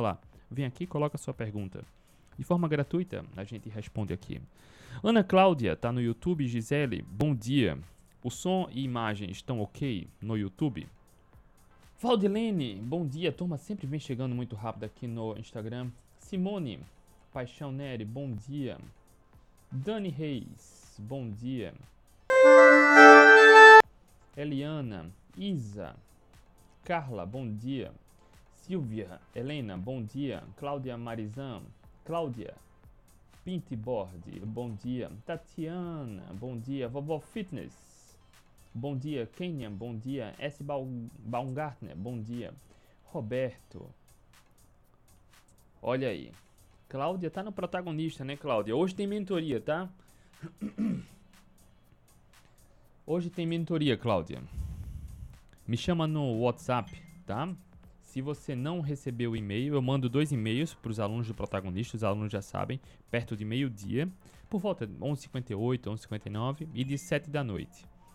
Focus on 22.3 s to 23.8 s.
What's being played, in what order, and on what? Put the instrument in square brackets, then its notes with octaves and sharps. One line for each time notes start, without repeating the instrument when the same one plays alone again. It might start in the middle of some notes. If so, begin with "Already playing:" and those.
Already playing: [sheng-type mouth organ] C5
D4
E5
D4
A4 G5
G5
A4
A5
A4
A5